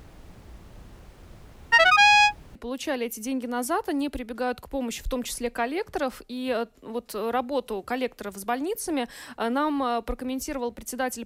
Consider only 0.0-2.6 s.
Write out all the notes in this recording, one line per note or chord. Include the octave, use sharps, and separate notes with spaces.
A#5
E5
F#5
D#6
G#5